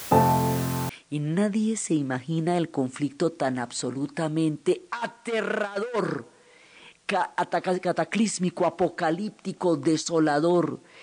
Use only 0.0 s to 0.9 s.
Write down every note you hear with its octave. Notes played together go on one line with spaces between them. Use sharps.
F2 C3 F3 A3 A5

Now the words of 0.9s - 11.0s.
Y nadie se imagina el conflicto tan absolutamente aterrador, cataclísmico, apocalíptico, desolador,